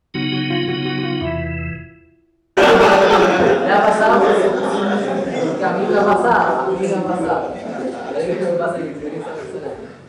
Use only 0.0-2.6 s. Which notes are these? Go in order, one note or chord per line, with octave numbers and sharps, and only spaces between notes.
C#3 F#3 B3 D#4 F#4
F#4
F4
C#3 F#3 B3 D#4 F#4
F#4
F#4
F4
E2 C3 E3 E4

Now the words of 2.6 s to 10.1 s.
ha pasado? Porque a mí me ha pasado, a me ha pasado. ¿Qué me pasa que?